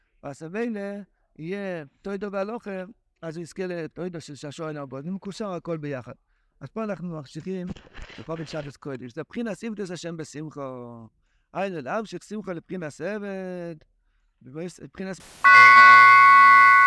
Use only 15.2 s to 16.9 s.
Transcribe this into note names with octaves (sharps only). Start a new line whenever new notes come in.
C#6 F#6 B6
C7
C#7
C#6 F#6 B6